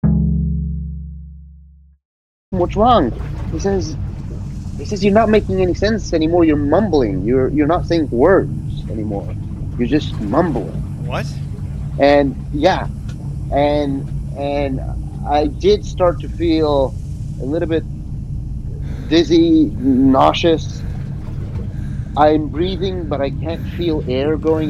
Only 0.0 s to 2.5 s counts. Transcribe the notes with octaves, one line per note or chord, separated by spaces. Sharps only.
C#2 E3 G#3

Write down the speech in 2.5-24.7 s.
him, "What's wrong?" He says, "He says you're not making any sense anymore. You're mumbling. You're you're not saying words anymore. You're just mumbling." What? and yeah and and i did start to feel a little bit dizzy nauseous. I'm breathing but i can't feel air going